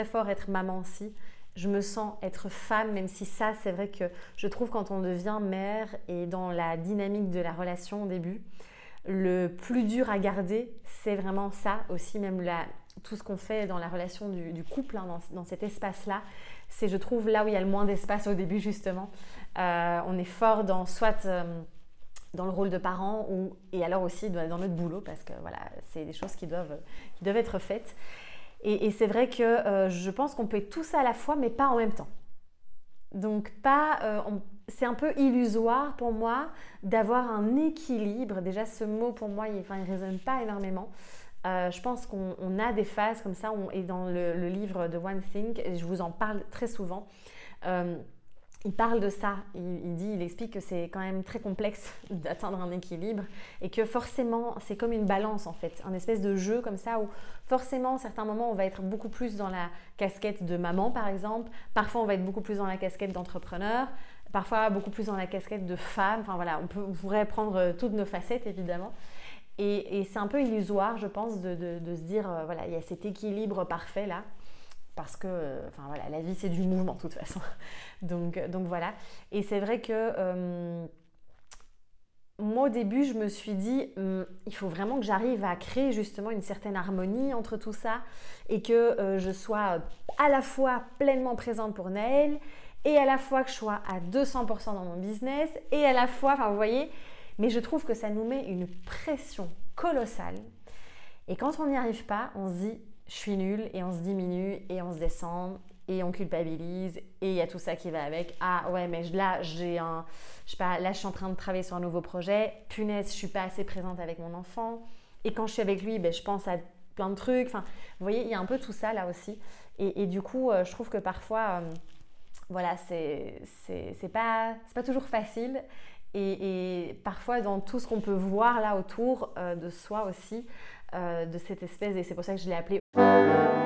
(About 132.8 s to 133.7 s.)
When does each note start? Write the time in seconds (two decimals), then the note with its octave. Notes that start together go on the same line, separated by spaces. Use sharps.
132.96 G2 B3
133.24 D#3 A3